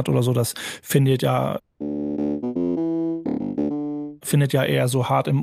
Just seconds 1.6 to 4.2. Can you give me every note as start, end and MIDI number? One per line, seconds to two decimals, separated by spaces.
1.80 2.14 38
2.18 2.35 38
2.42 2.50 47
2.55 2.76 41
2.76 3.18 52
3.25 3.35 26
3.39 3.52 31
3.57 3.70 38
3.70 4.12 50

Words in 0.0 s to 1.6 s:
hat oder so. Das findet ja,